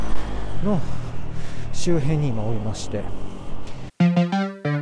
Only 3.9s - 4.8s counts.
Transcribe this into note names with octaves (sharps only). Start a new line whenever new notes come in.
F3
F3
G3
D3